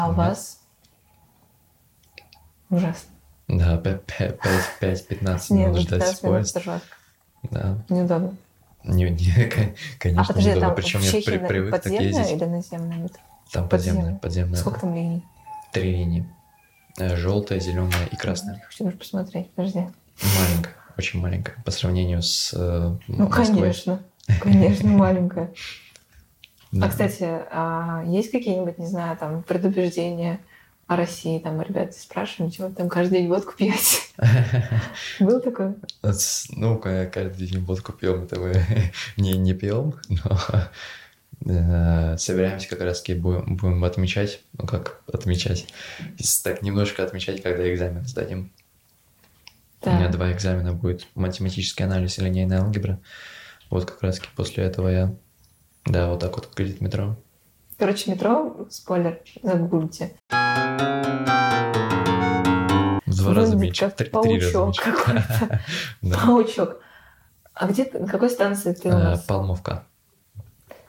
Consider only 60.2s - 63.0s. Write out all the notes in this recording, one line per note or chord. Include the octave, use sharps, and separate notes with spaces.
B2 G#5
C3
C#3
C3
B2 G5
A#2
A2
F#2
F#2
F#5
F#2
G2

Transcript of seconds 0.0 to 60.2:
А у вас? Ужасно. Да, 5-15 Нет, минут ну, ждать 15 минут поезд. это жестко. Да. Неудобно. Не, не, кон- А конечно, подожди, неудобно. там Причем я при- привык так ездить. или наземное метро? Там подземное? подземное, подземное. Сколько там линий? Три линии. Желтая, зеленая и красная. Хочу даже посмотреть, подожди. Маленькая, очень маленькая по сравнению с э, Ну, Москвой. конечно. Конечно, маленькая. Да. А, кстати, а есть какие-нибудь, не знаю, там, предубеждения о России, там, ребята спрашивают, чего там каждый день водку пьете? Был такой? Ну, каждый день водку пьем, это мы не, не пьем, но э, собираемся как раз таки будем, будем отмечать, ну как отмечать, так немножко отмечать, когда экзамен сдадим. Да. У меня два экзамена будет, математический анализ и линейная алгебра. Вот как раз таки после этого я, да, вот так вот выглядит метро. Короче, метро, спойлер, загуглите.